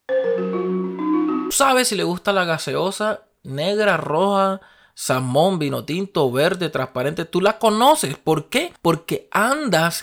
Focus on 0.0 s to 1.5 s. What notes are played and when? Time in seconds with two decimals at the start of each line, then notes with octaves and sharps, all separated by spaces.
0.09 C#4 C5
0.24 F#3 A#4
0.38 C#4 F#4
0.53 F#3 F4
0.69 C#4
0.84 C#4
0.99 C#4 D#4
1.14 C#4 F4
1.29 C4 F#4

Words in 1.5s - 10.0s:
sabes si le gusta la gaseosa negra, roja, salmón, vino tinto, verde, transparente, tú la conoces. ¿Por qué? Porque andas